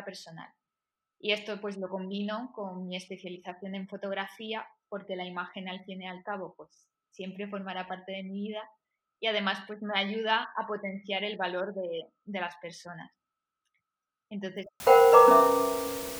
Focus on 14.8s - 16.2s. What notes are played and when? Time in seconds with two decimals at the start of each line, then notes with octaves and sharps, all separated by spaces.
14.87 A#4 C5 F#5 G5 B5
15.12 B4 D#5 A#5 D6
15.28 C#4 E5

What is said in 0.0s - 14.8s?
personal. Y esto pues lo combino con mi especialización en fotografía porque la imagen al fin y al cabo pues siempre formará parte de mi vida y además pues me ayuda a potenciar el valor de, las personas. Entonces...